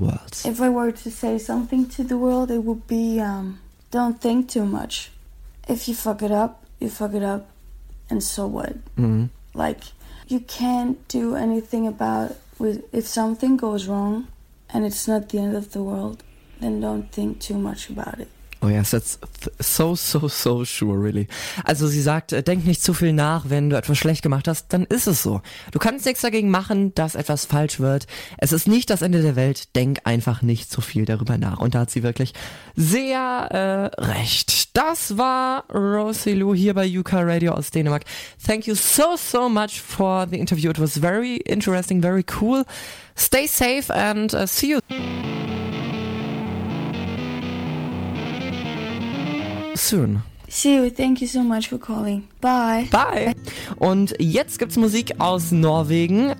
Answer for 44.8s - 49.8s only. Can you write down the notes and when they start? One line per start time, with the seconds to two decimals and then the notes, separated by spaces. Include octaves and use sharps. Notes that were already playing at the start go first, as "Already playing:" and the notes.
44.91 C4
44.98 F#2 B3
45.23 C#3 E3 A3
45.47 F#2 A3
45.72 C#3 E3 A3
45.83 A#3
45.93 F#2 A3
46.20 C#3 E3
46.46 F#2
46.70 C#3 E3
46.94 F#2 A#3
47.07 A#3
47.18 D#3 B3
47.42 F#2 B3
47.66 D#3
47.91 F#2
48.15 D#3 A3
48.26 A#3
48.33 B3
48.40 F#2 C4
48.52 B3
48.64 D#3 A#3
48.77 A3
48.89 G2 A#3
49.00 A#3
49.13 D3 F3 C#4
49.26 D4
49.38 G2 D#4